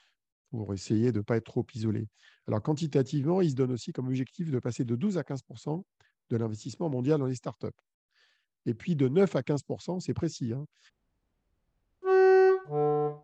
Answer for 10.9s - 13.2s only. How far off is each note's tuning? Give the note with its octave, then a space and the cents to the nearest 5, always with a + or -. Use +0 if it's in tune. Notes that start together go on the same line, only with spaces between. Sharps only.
F#4 +40
D3 +20